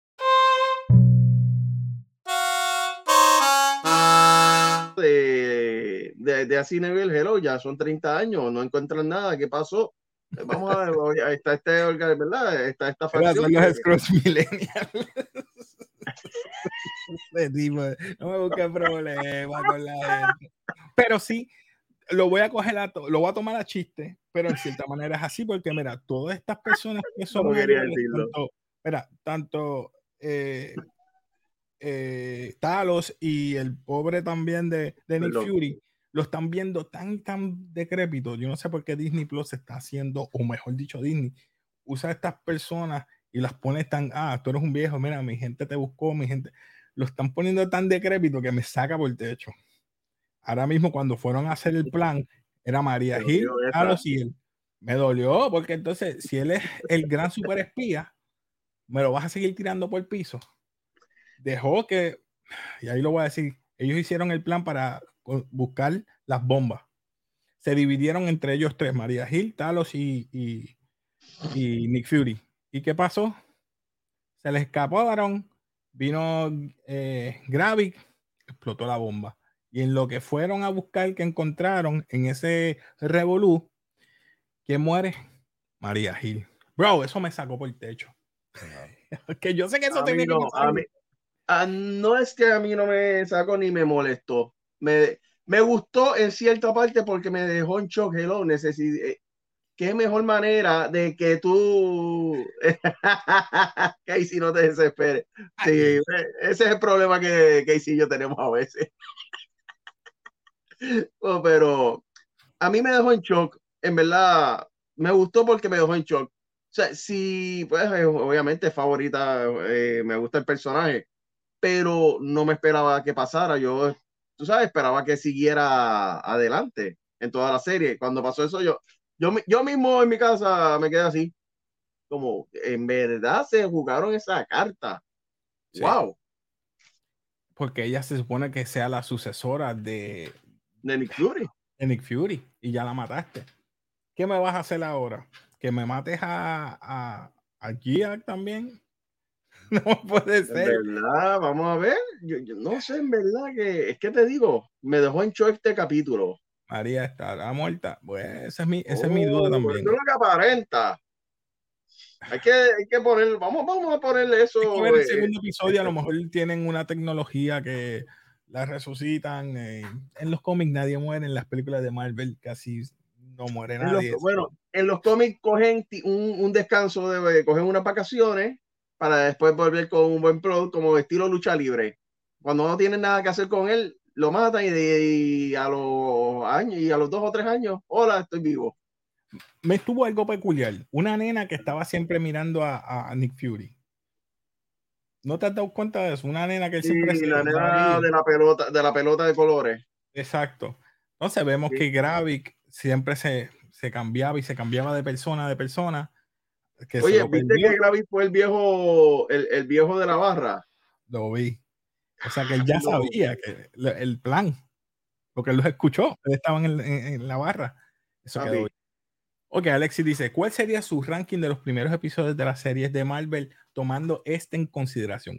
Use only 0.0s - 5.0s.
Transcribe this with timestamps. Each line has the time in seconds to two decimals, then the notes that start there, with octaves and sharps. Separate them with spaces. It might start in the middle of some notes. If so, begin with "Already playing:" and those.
0.22 C5
0.90 B2 F#3
2.28 F#4 F5
3.08 D#4 C5 C#5
3.41 C#4
3.86 E3 C#4 E6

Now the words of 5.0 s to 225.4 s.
De, de, de así nivel, hello, ya son 30 años, no encuentran nada, ¿qué pasó? Vamos a ver, ahí está este ¿verdad? Está esta facción. Los Scrolls Millennials. no me busques problemas con la gente. Pero sí, lo voy a coger a lo voy a tomar a chiste, pero en cierta manera es así, porque mira, todas estas personas que son tanto, mira, tanto eh, eh, Talos y el pobre también de, de Nick Fury lo están viendo tan, tan decrépito. Yo no sé por qué Disney Plus está haciendo, o mejor dicho, Disney usa a estas personas y las pones tan, ah, tú eres un viejo, mira, mi gente te buscó, mi gente, lo están poniendo tan decrépito que me saca por el techo. Ahora mismo cuando fueron a hacer el plan, era María Gil, y él. Me dolió porque entonces, si él es el gran super espía, me lo vas a seguir tirando por el piso. Dejó que, y ahí lo voy a decir, ellos hicieron el plan para buscar las bombas. Se dividieron entre ellos tres, María Gil, Talos y, y, Nick Fury. ¿Y qué pasó? Se les escaparon, vino eh, Gravik, explotó la bomba. Y en lo que fueron a buscar, que encontraron en ese revolú, ¿quién muere? María Gil. Bro, eso me sacó por el techo. que yo sé que eso a no es que a mí no me sacó ni me molestó. Me, me gustó en cierta parte porque me dejó en shock. Hello, necesité. Eh, qué mejor manera de que tú, Casey, no te desesperes. Sí, eh, ese es el problema que Casey y yo tenemos a veces. Pero a mí me dejó en shock. En verdad, me gustó porque me dejó en shock. O sea, sí, pues eh, obviamente favorita, me gusta el personaje, pero no me esperaba que pasara. Yo tú sabes, esperaba que siguiera adelante en toda la serie. Cuando pasó eso, yo, yo, yo mismo en mi casa me quedé así, como, en verdad se jugaron esa carta. Wow. Porque ella se supone que sea la sucesora de, de Nick Fury. De Nick Fury, y ya la mataste. ¿Qué me vas a hacer ahora? ¿Que me mates a, a, a Gia también? no puede ser. En verdad, vamos a ver. Yo, no sé, en verdad, que es que te digo, me dejó en shock este capítulo. María estará muerta. Pues esa es mi, esa es mi duda oh, también. No lo que aparenta. Hay que, hay que poner, vamos, vamos a ponerle eso. en el eh, segundo episodio a lo mejor tienen una tecnología que la resucitan. Eh, en los cómics nadie muere, en las películas de Marvel casi no muere nadie. bueno, en los cómics cogen un, un descanso, de, cogen unas vacaciones para después volver con un buen producto como estilo lucha libre. Cuando no tienen nada que hacer con él, lo matan y, a los años y a los dos o tres años, hola, estoy vivo. Me estuvo algo peculiar. Una nena que estaba siempre mirando a, Nick Fury. ¿No te has dado cuenta de eso? Una nena que él siempre la nena de la pelota, de la pelota de colores. Exacto. Entonces vemos que Gravik siempre se, se cambiaba y se cambiaba de persona a persona Oye, ¿viste que Gravis fue el viejo, el, viejo de la barra? Lo vi. O sea que él ya sabía que el plan, porque él lo escuchó, él estaba en, la barra. Eso quedó Ok, Alexis dice, ¿cuál sería su ranking de los primeros episodios de las series de Marvel tomando este en consideración?